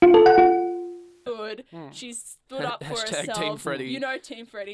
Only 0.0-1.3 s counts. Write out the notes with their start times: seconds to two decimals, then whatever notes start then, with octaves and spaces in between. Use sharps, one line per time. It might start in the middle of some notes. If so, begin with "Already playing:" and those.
0.02 F4
0.14 A4
0.26 F#5
0.38 F4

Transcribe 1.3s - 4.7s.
good. Mm. She's stood up for Hashtag Team herself. Freddy. You know, Team Freddy.